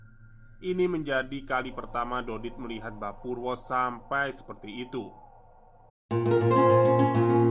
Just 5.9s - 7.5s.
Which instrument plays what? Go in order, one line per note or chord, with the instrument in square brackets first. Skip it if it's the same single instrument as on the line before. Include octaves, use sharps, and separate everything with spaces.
[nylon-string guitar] A#2
A#2
A#4
A#2
C5
C#4
A#2
C#4
C#4
A#2
C#4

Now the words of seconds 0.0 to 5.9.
ini menjadi kali pertama Dodit melihat Mbak Purwo sampai seperti itu.